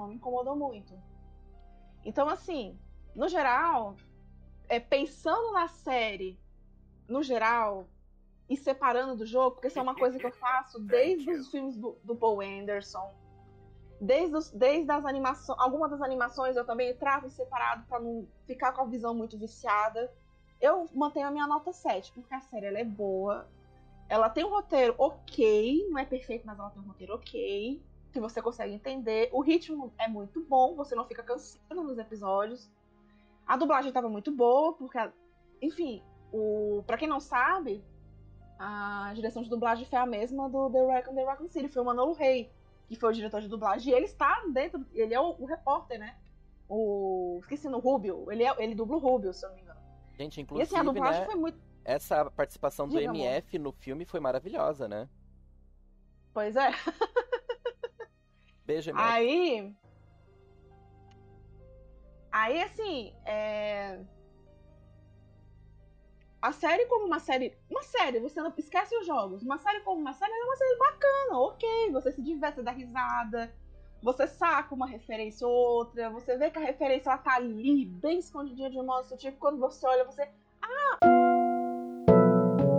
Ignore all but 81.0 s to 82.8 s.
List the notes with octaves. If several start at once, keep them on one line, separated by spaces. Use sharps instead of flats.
B3 F4 F5
B2 F3 F#3 A4 B4 E5
C#3 C#4